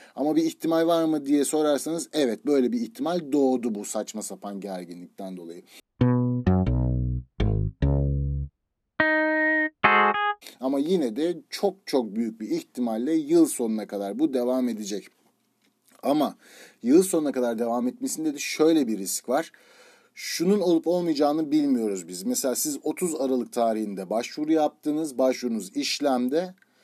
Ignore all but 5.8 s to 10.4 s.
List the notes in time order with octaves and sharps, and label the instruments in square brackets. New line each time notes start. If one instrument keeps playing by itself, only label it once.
[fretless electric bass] B2
F#2
B1
G#1
C#2
[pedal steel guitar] D#4
G#3 F#4 G#4 A4 C5
G#4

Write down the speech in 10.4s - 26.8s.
Ama yine de çok çok büyük bir ihtimalle yıl sonuna kadar bu devam edecek. Ama yıl sonuna kadar devam etmesinde de şöyle bir risk var şunun olup olmayacağını bilmiyoruz biz. Mesela siz 30 Aralık tarihinde başvuru yaptınız, başvurunuz işlemde.